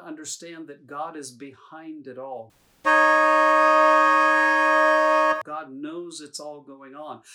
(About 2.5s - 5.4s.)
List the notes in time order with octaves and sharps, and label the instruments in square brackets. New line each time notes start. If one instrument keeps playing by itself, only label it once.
[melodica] D#4 C#5 D#5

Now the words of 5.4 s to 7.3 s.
God knows it's all going on.